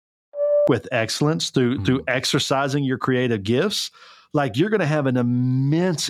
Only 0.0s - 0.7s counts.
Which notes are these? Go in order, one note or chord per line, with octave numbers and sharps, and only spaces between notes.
D5